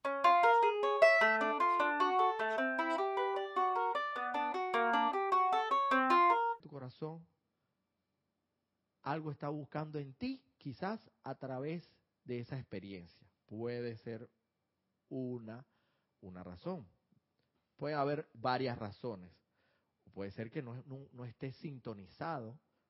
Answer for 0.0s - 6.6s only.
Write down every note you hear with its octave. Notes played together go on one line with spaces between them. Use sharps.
C#4
F4
A#4
G#4
C#5
E5
A3
D4
F4
D4
F#4
A4
A3
C4
E4
G4
B4
D5
F#4
A#4
D5
B3
D4
F#4
A#3
D4
G4
F#4
A4
C#5
C4
F4
A#4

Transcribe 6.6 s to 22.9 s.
tu corazón, algo está buscando en ti, quizás a través de esa experiencia. Puede ser una, una razón. Puede haber varias razones. puede ser que no, no, no estés sintonizado